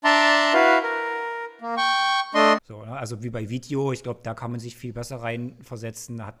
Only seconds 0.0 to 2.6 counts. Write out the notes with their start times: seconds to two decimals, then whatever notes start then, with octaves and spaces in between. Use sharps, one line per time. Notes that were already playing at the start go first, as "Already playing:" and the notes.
0.04 D4 D5 E5 A5 A#5 C6
0.54 E4 F#4 B4 F5
0.83 A#4
1.62 A#3
1.77 G5 C#6
2.35 A3 D4 D#5 C6